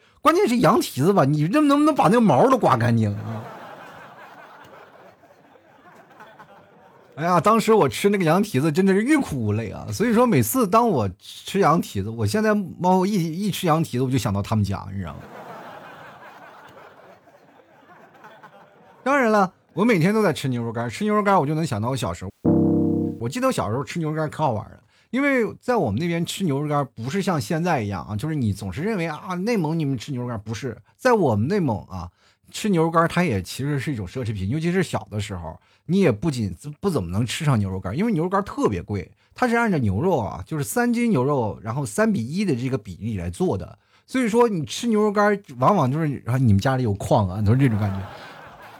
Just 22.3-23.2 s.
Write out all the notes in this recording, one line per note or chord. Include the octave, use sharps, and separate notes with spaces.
G2 E3 A#3 D4